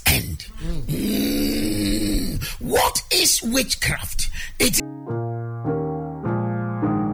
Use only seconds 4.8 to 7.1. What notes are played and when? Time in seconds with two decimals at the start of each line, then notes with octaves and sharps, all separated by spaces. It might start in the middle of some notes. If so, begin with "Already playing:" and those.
Already playing: C#3 D#4 G#4
5.06 A#2 A#3 F4
5.64 D#2 D#3 A#3 C#4 A#4
6.23 A#2 F3 G#3
6.82 A#1 G#2 D#3 G#3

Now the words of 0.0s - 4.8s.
end. Mm. What is witchcraft? It